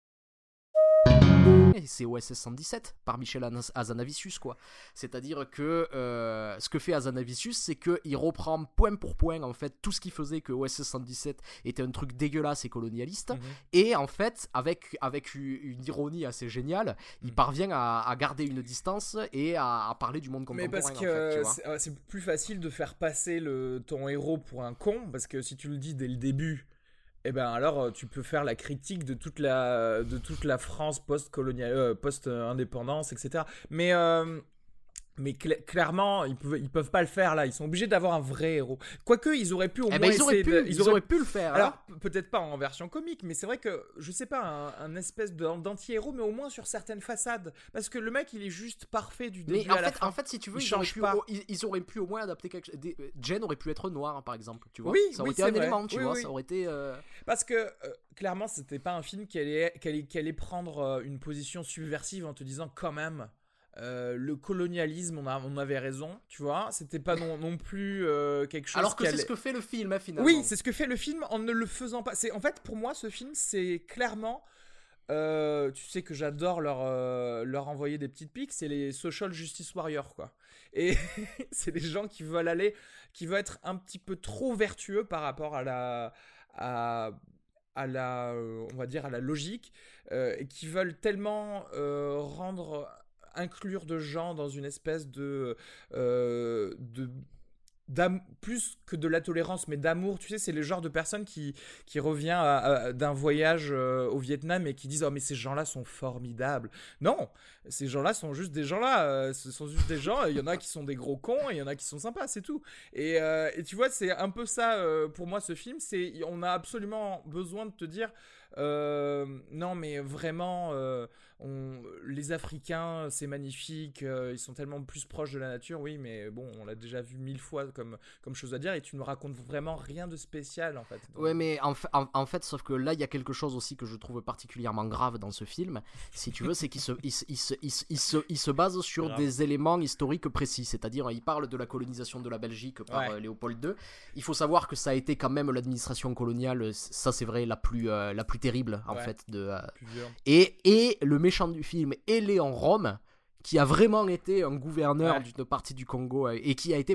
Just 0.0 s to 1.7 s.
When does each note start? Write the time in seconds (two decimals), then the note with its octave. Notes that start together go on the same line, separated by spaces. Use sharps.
0.75 D#5
1.06 C#2 B2
1.21 F#2 C#3 F3
1.45 F#4